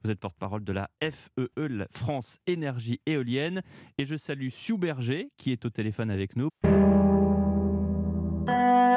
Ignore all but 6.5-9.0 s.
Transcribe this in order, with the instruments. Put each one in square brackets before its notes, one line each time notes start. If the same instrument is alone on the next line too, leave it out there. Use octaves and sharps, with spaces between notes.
[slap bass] E2 D#3 E3 [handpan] G3 G#3
[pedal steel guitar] B3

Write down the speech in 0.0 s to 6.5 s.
Vous êtes porte-parole de la FEE, la France Énergie Éolienne. Et je salue Sue Berger qui est au téléphone avec nous.